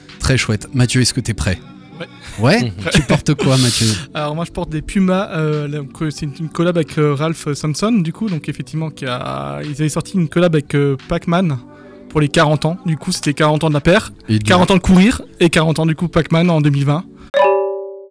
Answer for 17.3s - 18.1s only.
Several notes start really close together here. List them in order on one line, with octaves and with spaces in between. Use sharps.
C#5 D5 B5 G#5 G4